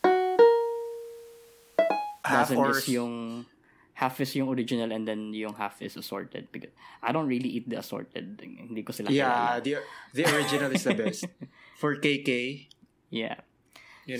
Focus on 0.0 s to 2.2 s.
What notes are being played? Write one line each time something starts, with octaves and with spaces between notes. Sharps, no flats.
F#4
A#4
E5
G#5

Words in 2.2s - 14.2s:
half dozen or is s- yung half is yung original and then yung half is assorted because I don't really eat the assorted. Hindi ko sila Yeah, the, the original is the best. For KK, Yeah. Yun